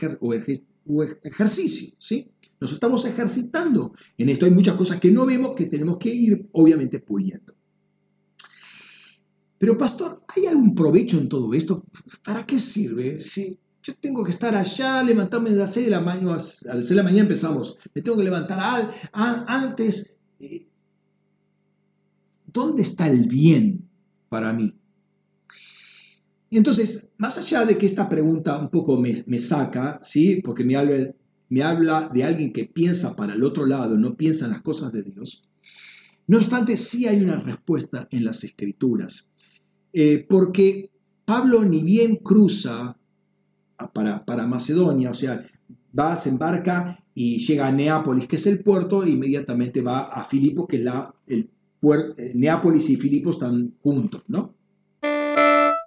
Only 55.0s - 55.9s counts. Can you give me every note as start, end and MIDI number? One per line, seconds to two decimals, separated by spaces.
55.04 55.32 62
55.37 55.68 62
55.37 55.78 76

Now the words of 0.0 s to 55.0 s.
o, ejercicio, ¿sí? Nos estamos ejercitando. En esto hay muchas cosas que no vemos que tenemos que ir, obviamente, puliendo. Pero, pastor, ¿hay algún provecho en todo esto? ¿Para qué sirve? ¿Sí? yo tengo que estar allá, levantarme a las 6 de la mañana, a las 6 de la mañana empezamos, me tengo que levantar al, antes. Eh, ¿Dónde está el bien para mí? Entonces, más allá de que esta pregunta un poco me, saca, ¿sí? porque me habla, me habla de alguien que piensa para el otro lado, no piensa en las cosas de Dios, no obstante, sí hay una respuesta en las escrituras, eh, porque Pablo ni bien cruza para, Macedonia, o sea, va, se embarca y llega a Neápolis, que es el puerto, e inmediatamente va a Filipos, que es la, el puerto, eh, Neápolis y Filipos están juntos, ¿no?